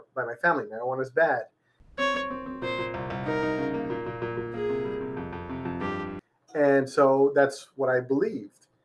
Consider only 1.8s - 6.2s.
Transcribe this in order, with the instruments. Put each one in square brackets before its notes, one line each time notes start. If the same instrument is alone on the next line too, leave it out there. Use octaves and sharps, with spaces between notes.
[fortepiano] C4 [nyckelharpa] C#5
[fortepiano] C4
C4
C4
[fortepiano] A#2 [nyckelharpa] C5
[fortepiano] A#2
C2
C2
[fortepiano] D#4 [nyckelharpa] A#4
[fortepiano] D#4
C#3
A#3
A#2
A#2
A#2
A#2
[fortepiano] A#3 [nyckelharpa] G#4
[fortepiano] C3
G3
C3
F2
F2
C3
F2
[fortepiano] G2 [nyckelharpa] G4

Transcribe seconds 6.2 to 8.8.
And so that's what I believed.